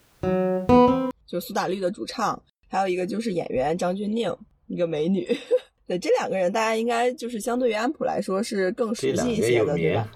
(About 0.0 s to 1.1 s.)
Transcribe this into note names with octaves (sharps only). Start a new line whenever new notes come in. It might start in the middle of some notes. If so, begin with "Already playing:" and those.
F#3
B3
C4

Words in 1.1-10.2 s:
就苏打绿的主唱，还有一个就是演员张钧甯，一个美女。对，这两个人大家应该就是相对于安普来说是更熟悉一些的，对吧？